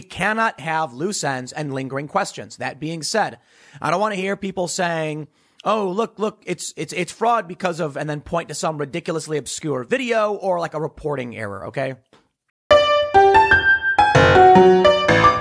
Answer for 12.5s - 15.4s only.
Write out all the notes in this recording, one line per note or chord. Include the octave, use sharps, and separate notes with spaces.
D5
G4
A5
G6
G#5
F#1
F#4
F#3
D5
A1
D6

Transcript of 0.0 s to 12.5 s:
cannot have loose ends and lingering questions. That being said, I don't want to hear people saying, Oh, look, look, it's, it's, it's fraud because of, and then point to some ridiculously obscure video or like a reporting error. Okay.